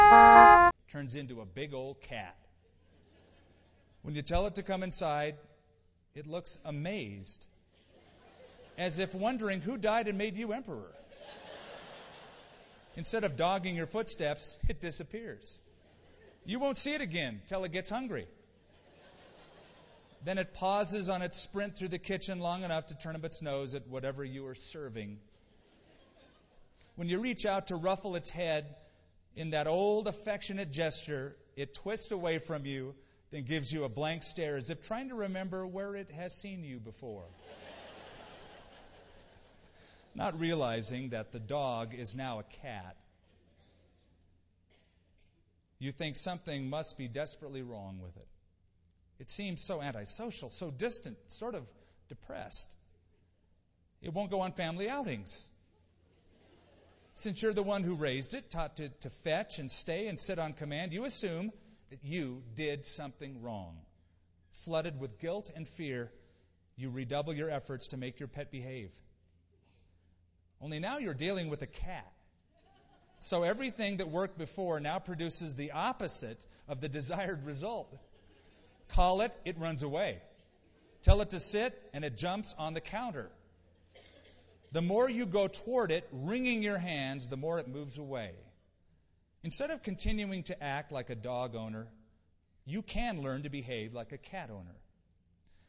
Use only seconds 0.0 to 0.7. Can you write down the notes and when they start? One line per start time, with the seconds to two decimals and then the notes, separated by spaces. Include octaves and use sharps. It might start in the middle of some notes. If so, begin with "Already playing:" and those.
Already playing: G#4
0.11 A#3
0.35 F4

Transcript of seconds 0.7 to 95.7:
turns into a big old cat. When you tell it to come inside, it looks amazed, as if wondering who died and made you emperor. Instead of dogging your footsteps, it disappears. You won't see it again till it gets hungry. Then it pauses on its sprint through the kitchen long enough to turn up its nose at whatever you are serving. When you reach out to ruffle its head in that old affectionate gesture, it twists away from you, then gives you a blank stare as if trying to remember where it has seen you before. Not realizing that the dog is now a cat. You think something must be desperately wrong with it. It seems so antisocial, so distant, sort of depressed. It won't go on family outings. Since you're the one who raised it, taught to, to fetch and stay and sit on command, you assume that you did something wrong. Flooded with guilt and fear, you redouble your efforts to make your pet behave. Only now you're dealing with a cat. So everything that worked before now produces the opposite of the desired result. Call it, it runs away. Tell it to sit, and it jumps on the counter. The more you go toward it, wringing your hands, the more it moves away. Instead of continuing to act like a dog owner, you can learn to behave like a cat owner.